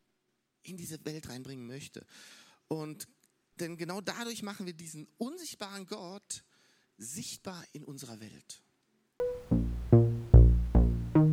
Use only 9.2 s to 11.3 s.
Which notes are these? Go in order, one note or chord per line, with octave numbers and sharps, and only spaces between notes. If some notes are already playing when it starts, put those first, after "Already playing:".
Already playing: B4
A#1
A#2
A#1
A#1
D#3